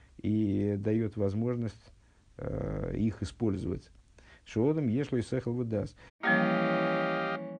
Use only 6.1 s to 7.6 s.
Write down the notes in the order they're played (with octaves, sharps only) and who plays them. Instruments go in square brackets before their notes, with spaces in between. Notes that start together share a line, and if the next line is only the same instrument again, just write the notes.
[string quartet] E3 C#4 [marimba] F3 G3 A#3 [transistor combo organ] G4 D#5 F5